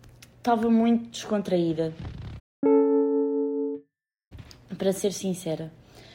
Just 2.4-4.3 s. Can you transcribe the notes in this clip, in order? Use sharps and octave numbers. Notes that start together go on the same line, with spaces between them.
C#4 A4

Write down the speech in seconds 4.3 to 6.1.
para ser sincera.